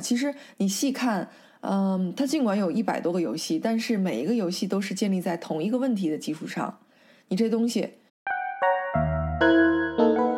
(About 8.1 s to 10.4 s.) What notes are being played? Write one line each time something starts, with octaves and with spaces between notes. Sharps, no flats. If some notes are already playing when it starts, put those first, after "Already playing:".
F#5 G5
C#5 F#5 A#5
D#2 E5 F5
E4 A#4 C5 F#6 G#6
A#3 D#4 A4
B4 F#5